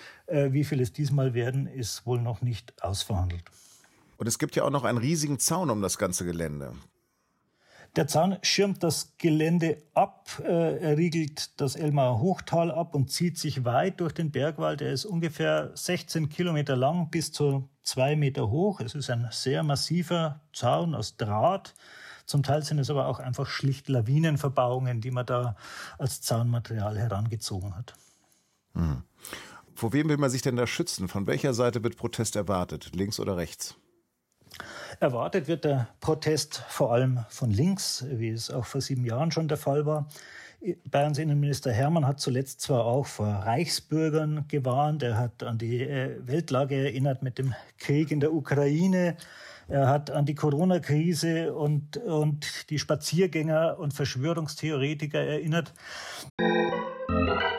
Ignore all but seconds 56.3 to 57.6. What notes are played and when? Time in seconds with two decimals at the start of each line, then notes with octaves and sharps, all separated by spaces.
56.39 F3 A3 B4 G5 G#5 A#6
56.72 B4 C#5 B5
56.85 C5
57.09 F2 A3 C4 D#5 E6
57.27 G4 G#4 B4 E5 F5 F6
57.40 A#4 E5 F#5 G5 B5 F#6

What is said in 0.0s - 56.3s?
Äh, wie viel es diesmal werden, ist wohl noch nicht ausverhandelt. Und es gibt ja auch noch einen riesigen Zaun um das ganze Gelände. Der Zaun schirmt das Gelände ab, äh, er riegelt das Elmar Hochtal ab und zieht sich weit durch den Bergwald. Er ist ungefähr 16 Kilometer lang bis zu zwei Meter hoch. Es ist ein sehr massiver Zaun aus Draht. Zum Teil sind es aber auch einfach schlicht Lawinenverbauungen, die man da als Zaunmaterial herangezogen hat. Hm. Vor wem will man sich denn da schützen? Von welcher Seite wird Protest erwartet? Links oder rechts? Erwartet wird der Protest vor allem von links, wie es auch vor sieben Jahren schon der Fall war. Bayerns Innenminister Hermann hat zuletzt zwar auch vor Reichsbürgern gewarnt, er hat an die äh, Weltlage erinnert mit dem Krieg in der Ukraine, er hat an die Corona-Krise und, und die Spaziergänger und Verschwörungstheoretiker erinnert.